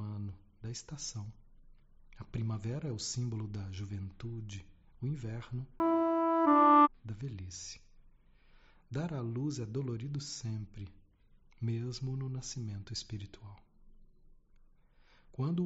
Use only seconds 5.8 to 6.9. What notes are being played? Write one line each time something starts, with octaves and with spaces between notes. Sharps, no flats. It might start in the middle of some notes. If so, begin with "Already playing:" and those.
Already playing: E4
D4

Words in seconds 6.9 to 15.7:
da velhice. Dar à luz é dolorido sempre, mesmo no nascimento espiritual. Quando